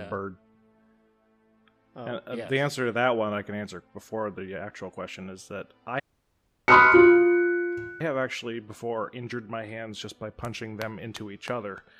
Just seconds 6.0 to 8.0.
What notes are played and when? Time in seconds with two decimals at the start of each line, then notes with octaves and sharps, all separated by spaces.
6.68 B5 C6 D#6 F6 F#6 C#7
6.94 F4